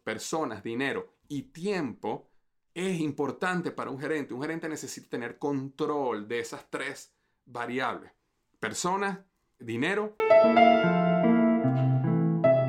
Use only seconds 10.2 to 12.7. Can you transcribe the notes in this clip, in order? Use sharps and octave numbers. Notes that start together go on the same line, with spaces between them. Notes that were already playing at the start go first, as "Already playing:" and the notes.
Already playing: A4
E5
A#3 E4
F5
F3
A#3 E4
C3
E3 A3
C3 E5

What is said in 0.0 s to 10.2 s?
personas, dinero y tiempo, es importante para un gerente. Un gerente necesita tener control de esas tres variables. Personas, dinero